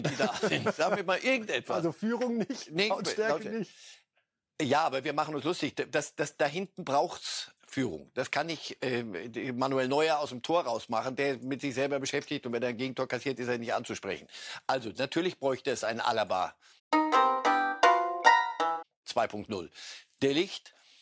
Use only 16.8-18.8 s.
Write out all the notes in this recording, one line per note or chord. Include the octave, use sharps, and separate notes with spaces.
D#4
B3 C4 G4 A#4
B3 D4 E4 G4
F3 F#4 B4 F5
F5 F#5 A#5 B5
E3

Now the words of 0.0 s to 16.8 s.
die da sind? Sag mir mal irgendetwas. Also Führung nicht, nee, Lautstärke, Lautstärke nicht. Ja, aber wir machen uns lustig. Das, das, da hinten braucht's Führung. Das kann nicht äh, Manuel Neuer aus dem Tor rausmachen, der mit sich selber beschäftigt und wenn er ein Gegentor kassiert, ist er nicht anzusprechen. Also natürlich bräuchte es einen Alaba